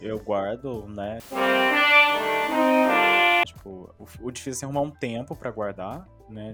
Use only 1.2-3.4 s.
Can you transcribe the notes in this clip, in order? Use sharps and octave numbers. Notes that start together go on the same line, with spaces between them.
F2 C3 G3 A#3 C4
D4
G2 D#3 A3 D4
C4 D#4
D#2 D3 G3 A#3 D4 F4